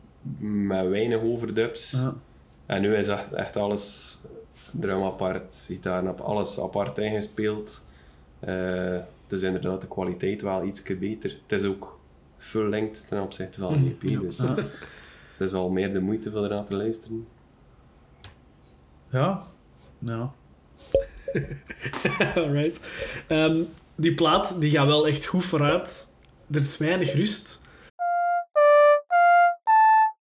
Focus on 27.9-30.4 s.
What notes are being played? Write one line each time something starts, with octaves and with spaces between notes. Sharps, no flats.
F5
D5
F5
A5